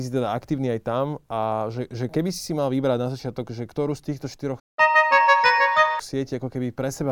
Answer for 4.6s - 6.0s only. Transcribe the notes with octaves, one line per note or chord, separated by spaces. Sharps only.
D#5 A#5
D#5
C#5 A#5
C#5
B4 A#6
C#5
D#5 D#6